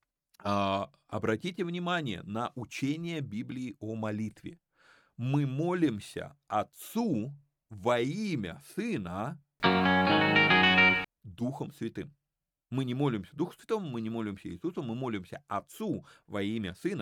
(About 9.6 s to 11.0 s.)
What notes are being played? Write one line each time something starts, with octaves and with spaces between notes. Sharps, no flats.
F#2 F#3 A#3
C#4
G#2 D#3 F#3 C#4
F#4
A#4
F#2 F#3 G#4
F#4
A#4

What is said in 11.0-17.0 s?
Духом Святым. Мы не молимся Духу Святому, мы не молимся Иисусу, мы молимся Отцу во имя Сына